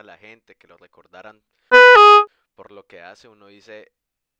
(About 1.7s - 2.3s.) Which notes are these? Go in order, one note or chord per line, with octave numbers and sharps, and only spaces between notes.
B4
G#4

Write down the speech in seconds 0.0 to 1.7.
a la gente, que lo recordaran